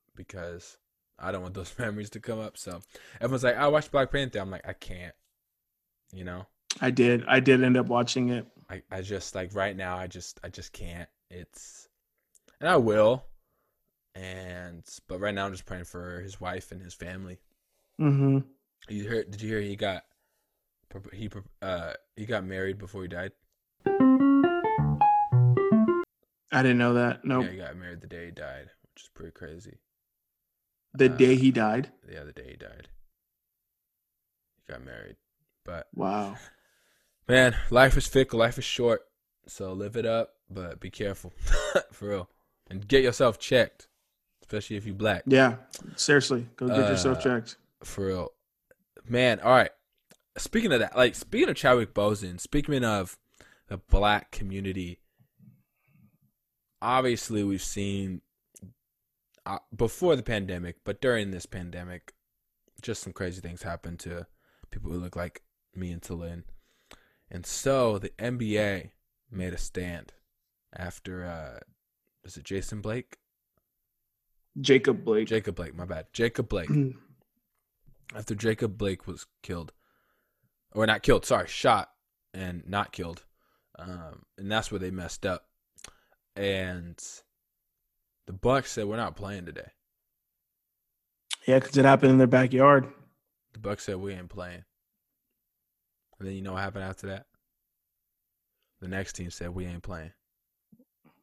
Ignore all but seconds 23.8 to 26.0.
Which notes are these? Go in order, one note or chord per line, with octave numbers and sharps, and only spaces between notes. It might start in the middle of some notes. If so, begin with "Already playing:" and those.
G4
C4
C#4
F4
A4
D2
G#5
B2
G4
A3
F4